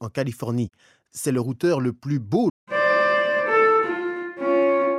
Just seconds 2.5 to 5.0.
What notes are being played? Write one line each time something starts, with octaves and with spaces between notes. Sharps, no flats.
C5 D5
A4
F4
C#4 F4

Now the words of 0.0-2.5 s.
en Californie. C'est le routeur le plus beau,